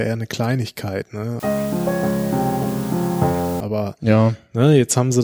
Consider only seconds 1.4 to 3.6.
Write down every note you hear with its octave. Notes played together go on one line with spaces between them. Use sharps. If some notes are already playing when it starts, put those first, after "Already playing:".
C#2 D#5
F3
C#5
C#2
C3
C#2
F3
F2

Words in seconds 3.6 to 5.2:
Aber ja, ne, jetzt haben sie